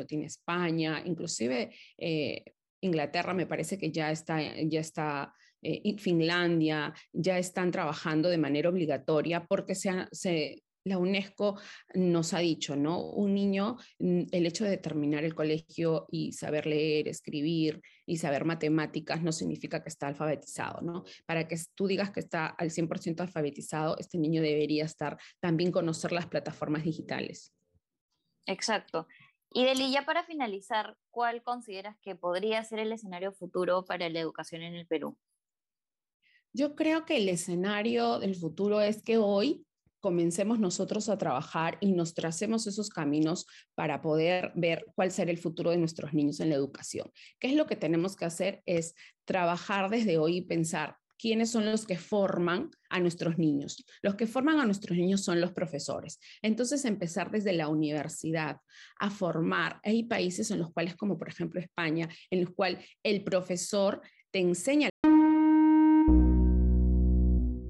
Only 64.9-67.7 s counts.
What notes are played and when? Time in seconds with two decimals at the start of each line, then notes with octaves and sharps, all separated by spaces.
65.04 D#4
66.08 B1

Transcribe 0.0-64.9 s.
tiene España, inclusive eh, Inglaterra me parece que ya está, ya está eh, Finlandia, ya están trabajando de manera obligatoria porque se, la UNESCO nos ha dicho, ¿no? Un niño, mm, el hecho de terminar el colegio y saber leer, escribir y saber matemáticas no significa que está alfabetizado, ¿no? Para que tú digas que está al 100% alfabetizado, este niño debería estar también conocer las plataformas digitales. Exacto. Y Deli, ya para finalizar, ¿cuál consideras que podría ser el escenario futuro para la educación en el Perú? Yo creo que el escenario del futuro es que hoy comencemos nosotros a trabajar y nos tracemos esos caminos para poder ver cuál será el futuro de nuestros niños en la educación. ¿Qué es lo que tenemos que hacer? Es trabajar desde hoy y pensar quiénes son los que forman a nuestros niños. Los que forman a nuestros niños son los profesores. Entonces, empezar desde la universidad a formar. Hay países en los cuales, como por ejemplo España, en los cuales el profesor te enseña